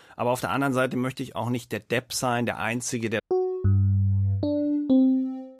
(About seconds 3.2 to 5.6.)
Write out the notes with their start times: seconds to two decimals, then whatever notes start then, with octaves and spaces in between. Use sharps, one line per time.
3.31 F#4
3.64 G2
4.43 D4
4.90 C4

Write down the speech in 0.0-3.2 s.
aber auf der anderen Seite möchte ich auch nicht der Depp sein, der Einzige, der